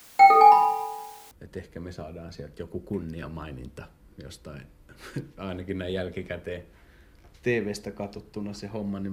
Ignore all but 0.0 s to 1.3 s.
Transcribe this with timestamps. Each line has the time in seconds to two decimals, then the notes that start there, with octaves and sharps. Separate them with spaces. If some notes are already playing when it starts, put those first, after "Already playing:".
0.19 G5
0.30 A4
0.41 G#5
0.52 B5